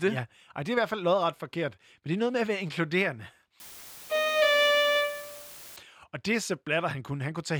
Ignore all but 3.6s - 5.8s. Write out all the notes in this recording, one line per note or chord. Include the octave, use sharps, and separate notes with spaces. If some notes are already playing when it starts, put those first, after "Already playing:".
D#5
D5